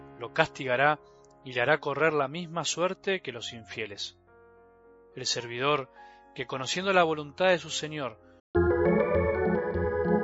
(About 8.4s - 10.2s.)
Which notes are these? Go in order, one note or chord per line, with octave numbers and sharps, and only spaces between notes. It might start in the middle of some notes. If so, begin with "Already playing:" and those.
F2 F4 G#4
G#4 B4
F3 G#3 A4 C#5
B4 D5
F2 A4 C#5
F#4 A4
F3 G#3
G#4 B4
F2 G#4 B4
F3 G#3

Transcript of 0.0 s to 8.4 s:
lo castigará y le hará correr la misma suerte que los infieles. El servidor, que conociendo la voluntad de su Señor,